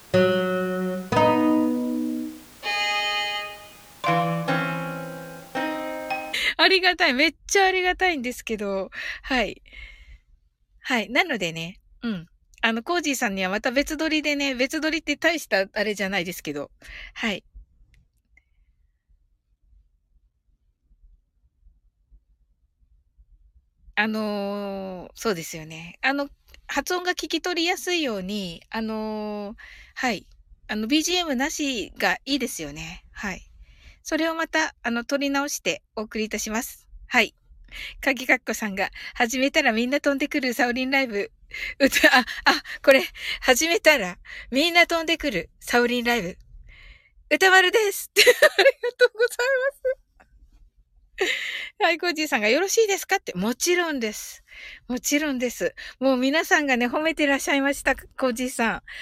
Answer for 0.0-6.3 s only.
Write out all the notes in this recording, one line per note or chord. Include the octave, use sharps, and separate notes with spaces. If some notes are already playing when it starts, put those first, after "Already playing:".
F#3
B3 D#4
G#4 D#5
E3 D5 F5 C6
E3 C4 C#4
C4 D#4
G5